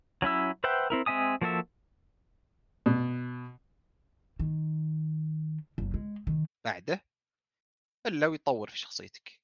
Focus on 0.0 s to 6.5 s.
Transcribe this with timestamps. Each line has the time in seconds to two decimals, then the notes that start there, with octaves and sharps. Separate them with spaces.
0.22 F#3 C#4 E4 E6
0.64 B4 C5 E5 F#5 G5
0.90 C4 E4 A#4
1.06 G#3 C4 E5 G#5 D#6
1.41 F3 A#3 F#4 A4 E5
2.86 B2
4.39 D#3
5.78 F#1
5.94 G#3
6.27 D#3